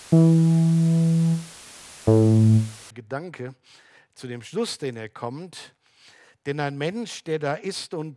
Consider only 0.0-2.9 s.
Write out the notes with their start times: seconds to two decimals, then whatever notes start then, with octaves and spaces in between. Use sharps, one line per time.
0.12 E3
2.07 A2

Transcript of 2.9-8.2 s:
Gedanke, zu dem Schluss, den er kommt. Denn ein Mensch, der da isst und